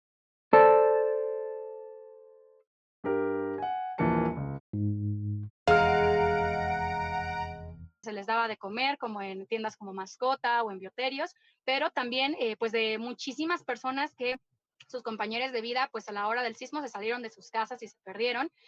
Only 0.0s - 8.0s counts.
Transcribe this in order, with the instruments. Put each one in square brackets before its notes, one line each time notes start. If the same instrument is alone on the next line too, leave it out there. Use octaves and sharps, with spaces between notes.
[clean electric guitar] A4 C5 D5 A5
[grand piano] G2 G4 A#4
F#5 G#5
D#1 A#1 E3 A#4 A5 C#7
C#2
[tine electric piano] G#2
[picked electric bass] F1 E2 [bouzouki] G#3 [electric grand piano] F5 F6 [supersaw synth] F#5 A#5 D7